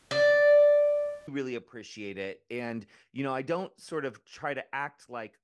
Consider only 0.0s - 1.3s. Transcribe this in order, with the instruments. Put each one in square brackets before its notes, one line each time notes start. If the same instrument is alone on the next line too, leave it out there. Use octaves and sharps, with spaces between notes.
[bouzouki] D5